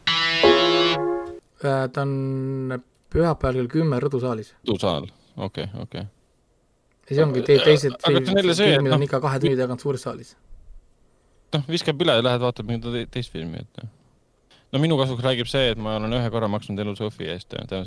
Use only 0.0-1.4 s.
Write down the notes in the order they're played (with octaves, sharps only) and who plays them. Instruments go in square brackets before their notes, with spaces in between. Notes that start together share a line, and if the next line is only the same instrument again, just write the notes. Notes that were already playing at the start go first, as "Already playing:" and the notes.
[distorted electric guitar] E3
[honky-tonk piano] F4 G#4 C#5